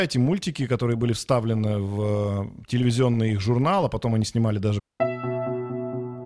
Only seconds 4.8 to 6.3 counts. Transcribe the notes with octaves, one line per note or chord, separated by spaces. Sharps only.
B2 E5
B2
B2
B2
B2